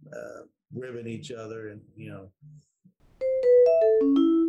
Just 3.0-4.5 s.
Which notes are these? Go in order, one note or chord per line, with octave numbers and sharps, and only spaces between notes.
C5
B4
E5
A4
C#4
E4